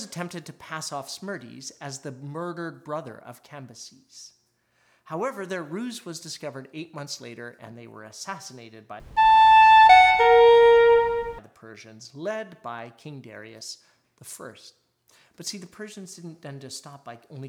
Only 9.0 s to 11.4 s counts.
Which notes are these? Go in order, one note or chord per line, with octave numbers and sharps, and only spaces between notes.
A5
F#5
A#4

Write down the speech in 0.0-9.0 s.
attempted to pass off Smerdis as the murdered brother of Cambyses. However, their ruse was discovered eight months later, and they were assassinated by